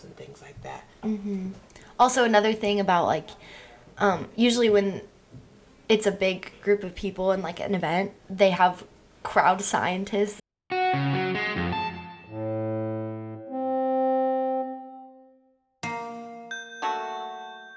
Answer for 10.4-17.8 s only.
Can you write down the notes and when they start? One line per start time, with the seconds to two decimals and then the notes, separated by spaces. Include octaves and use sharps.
10.72 F#4
10.94 C#3
11.13 F#3
11.35 G#3
11.56 F2
11.73 A5
12.25 A2
13.49 C4
15.83 A#3
16.51 G6
16.82 F#3 A3 F#4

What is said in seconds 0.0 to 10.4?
and things like that? Also, another thing about like, um, usually when it's a big group of people and like an event, they have crowd scientists